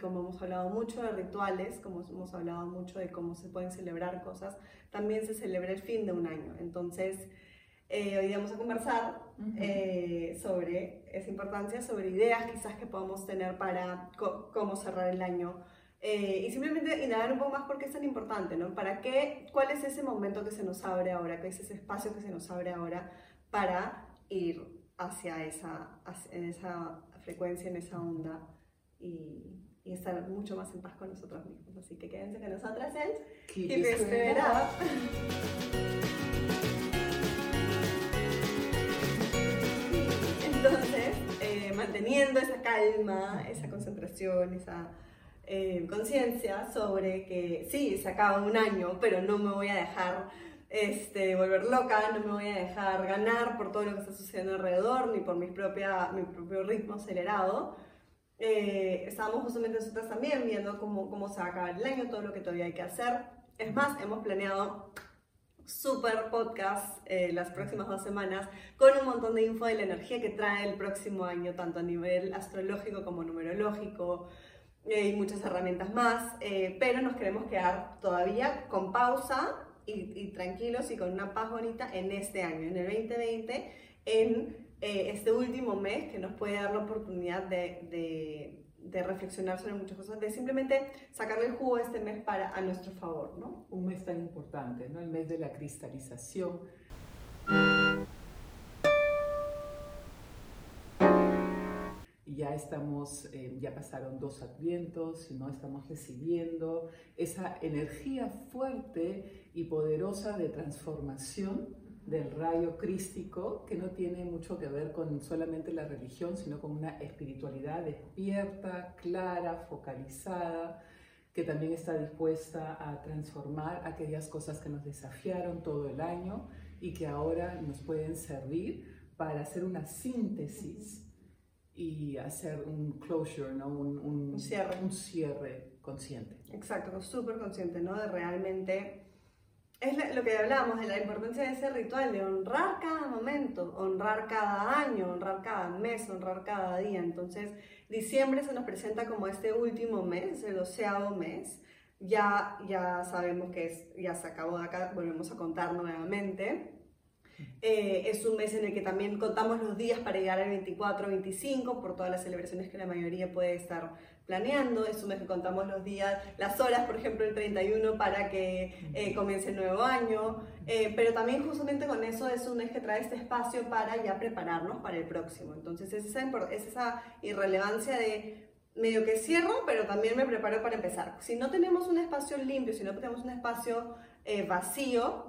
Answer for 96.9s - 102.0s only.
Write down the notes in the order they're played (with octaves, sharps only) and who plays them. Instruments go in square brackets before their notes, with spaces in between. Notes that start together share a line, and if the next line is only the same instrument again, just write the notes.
[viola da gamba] D#3 G3 B4 [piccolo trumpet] F6
[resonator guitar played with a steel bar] D5
[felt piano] F#3 C4 D4 D#4 F4 G#4